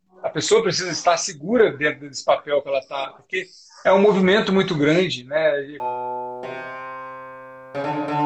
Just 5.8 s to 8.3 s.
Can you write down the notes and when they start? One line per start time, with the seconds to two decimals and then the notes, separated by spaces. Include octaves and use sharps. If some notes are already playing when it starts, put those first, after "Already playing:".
Already playing: B2
6.43 C3
7.75 C#3
7.84 D3
7.93 C#3
8.08 D3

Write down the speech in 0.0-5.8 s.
a pessoa precisa estar segura dentro desse papel que ela está, porque é um movimento muito grande, né?